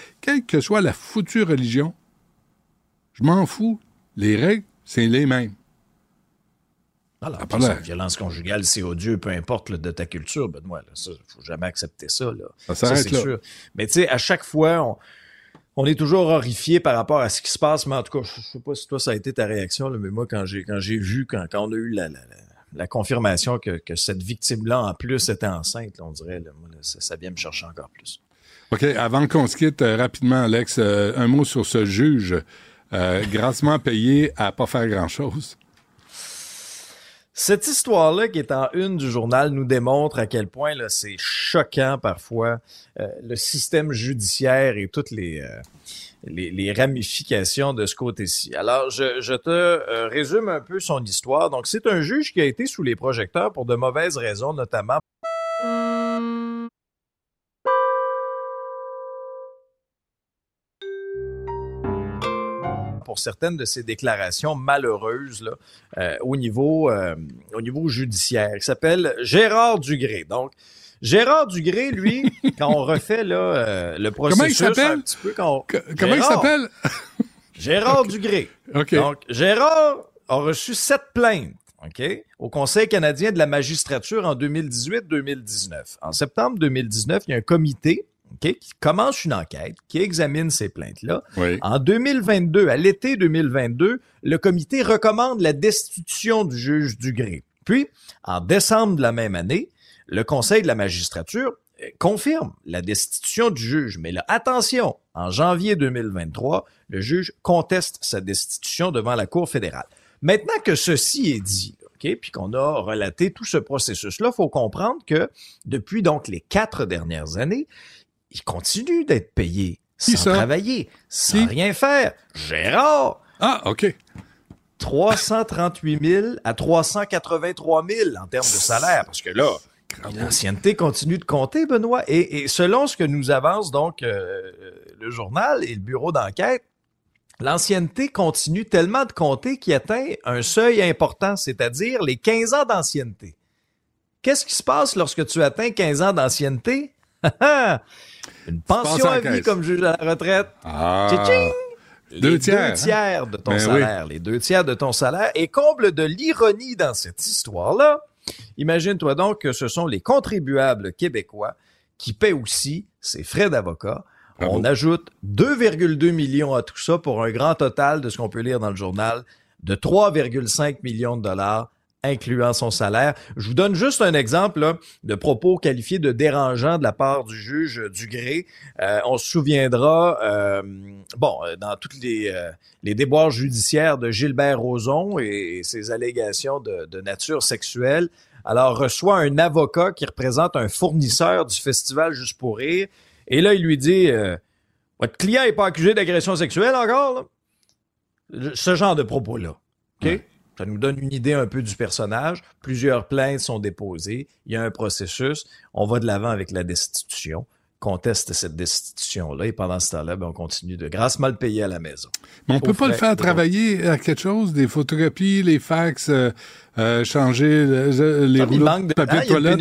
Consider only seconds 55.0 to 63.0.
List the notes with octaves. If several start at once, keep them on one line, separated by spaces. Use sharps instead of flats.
E5
A#3
A#4 C5 B5 D6 G6
G4
C2
A#5
G2 G#3
A3 F4 A#4 C5 D6
G#1 F#2 C#3 F5 F#5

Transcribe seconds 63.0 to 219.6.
pour certaines de ses déclarations malheureuses au niveau au niveau judiciaire. Il s'appelle Gérard Dugré. Donc, Gérard Dugré, lui, quand on refait là, euh, le Comment il processus s'appelle? un petit peu, quand on- comment il s'appelle? Gérard Dugré. OK. Donc, Gérard a reçu sept plaintes, OK, au Conseil canadien de la magistrature en 2018-2019. En septembre 2019, il y a un comité, OK, qui commence une enquête, qui examine ces plaintes-là. oui. En 2022, à l'été 2022, le comité recommande la destitution du juge Dugré. Puis, en décembre de la même année, le Conseil de la magistrature euh, confirme la destitution du juge. Mais là, attention, en janvier 2023, le juge conteste sa destitution devant la Cour fédérale. Maintenant que ceci est dit, OK, puis qu'on a relaté tout ce processus-là, faut comprendre que depuis donc les quatre dernières années, il continue d'être payé sans ça? travailler, sans Qui? rien faire. Gérard, Ah, OK. 338 000 à 383 000 en termes de salaire, parce que là, l'ancienneté continue de compter, Benoît. Et, et selon ce que nous avance donc euh, le journal et le bureau d'enquête, l'ancienneté continue tellement de compter qu'il atteint un seuil important, c'est-à-dire les 15 ans d'ancienneté. Qu'est-ce qui se passe lorsque tu atteins 15 ans d'ancienneté? Une pension en à vie comme juge à la retraite. Ah. Tching! Deux les tiers, hein? deux tiers de ton Ben salaire, les deux tiers de ton salaire. Et comble de l'ironie dans cette histoire-là, imagine-toi donc que ce sont les contribuables québécois qui paient aussi ses frais d'avocat. Bravo. On ajoute 2,2 millions à tout ça pour un grand total de ce qu'on peut lire dans le journal de 3,5 millions de dollars incluant son salaire. Je vous donne juste un exemple de propos qualifiés de dérangeants de la part du juge Dugré. Euh, on se souviendra, euh, bon, euh, dans toutes les, euh, les déboires judiciaires de Gilbert Rozon et, ses allégations de, nature sexuelle, alors reçoit un avocat qui représente un fournisseur du festival Juste pour rire, et là il lui dit, Votre client n'est pas accusé d'agression sexuelle encore? Ce genre de propos-là. OK? Ça nous donne une idée un peu du personnage. Plusieurs plaintes sont déposées. Il y a un processus. On va de l'avant avec la destitution conteste cette destitution-là et pendant ce temps-là, ben, on continue de grâce mal payer à la maison. Mais on peut pas le faire travailler à quelque chose, des photocopies, les fax, euh, euh, changer les rouleaux de papier de toilette.